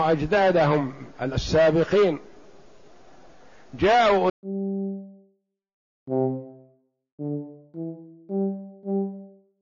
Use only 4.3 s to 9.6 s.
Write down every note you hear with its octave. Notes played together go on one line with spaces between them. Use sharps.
G3
C3
D3
E3
G3
G3